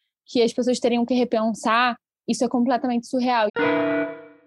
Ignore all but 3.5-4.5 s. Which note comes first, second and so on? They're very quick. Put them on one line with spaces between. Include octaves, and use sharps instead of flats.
A#4 D4 B4 E4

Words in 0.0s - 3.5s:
que as pessoas teriam que repensar, isso é completamente surreal.